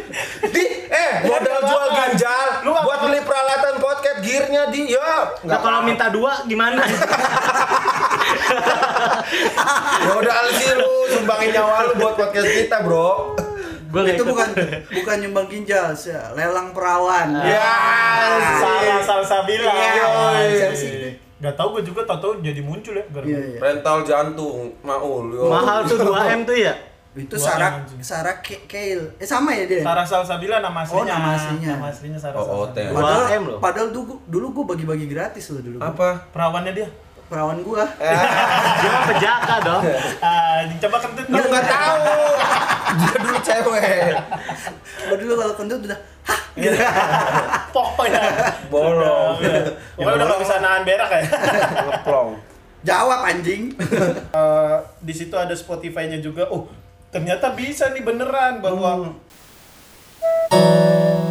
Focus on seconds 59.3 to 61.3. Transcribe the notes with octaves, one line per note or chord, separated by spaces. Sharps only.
E5
E3 F#3 D5 A#5